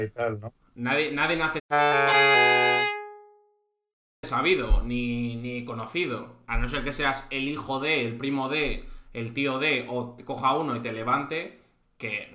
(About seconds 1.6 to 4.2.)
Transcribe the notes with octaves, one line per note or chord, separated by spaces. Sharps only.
D3
A4
C#3
G#4
C#3
B2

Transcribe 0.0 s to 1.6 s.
y tal, ¿no? Nadie, nadie nace